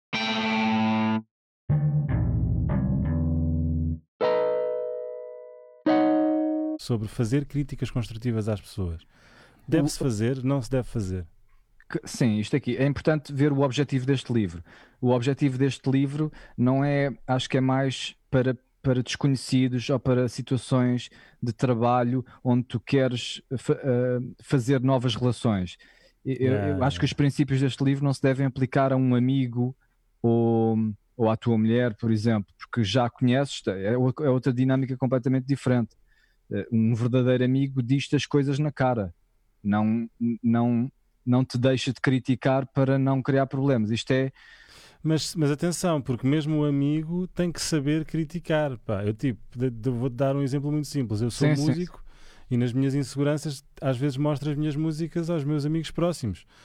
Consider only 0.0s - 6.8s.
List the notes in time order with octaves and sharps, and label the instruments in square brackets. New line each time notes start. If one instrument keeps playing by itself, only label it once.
[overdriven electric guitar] A2 G5
[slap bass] D3 D#3 A3
A#1 E2 G#2 C3
D1 C2 F#3
E2 D3
[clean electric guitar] A4 B4 D#5 G5 A#5
D#4 C#5 D#5 E5 F#5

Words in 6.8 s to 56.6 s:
Sobre fazer críticas construtivas às pessoas? Deve-se fazer, não se deve fazer? Sim, isto aqui. É importante ver o objetivo deste livro. O objetivo deste livro não é, acho que é mais para para desconhecidos ou para situações de trabalho onde tu queres uh, fazer novas relações. Eu, eu, acho que os princípios deste livro não se devem aplicar a um amigo ou, ou à tua mulher, por exemplo, porque já conheces, é, é outra dinâmica completamente diferente. Uh, um verdadeiro amigo diz-te as coisas na cara, não, não, não te deixa de criticar para não criar problemas. Isto é mas, mas atenção, porque mesmo o amigo tem que saber criticar. Pá, eu tipo, vou-te dar um exemplo muito simples. Eu sou sim, músico sim. e nas minhas inseguranças às vezes mostro as minhas músicas aos meus amigos próximos.